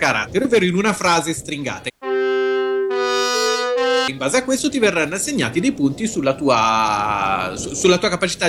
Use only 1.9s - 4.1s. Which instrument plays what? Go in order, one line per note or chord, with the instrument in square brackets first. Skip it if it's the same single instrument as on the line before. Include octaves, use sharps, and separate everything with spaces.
[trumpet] C4 [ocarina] G4
[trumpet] B3
[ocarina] A4
B4
[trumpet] C4 [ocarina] B4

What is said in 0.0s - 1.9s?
caratteri, ovvero in una frase stringata.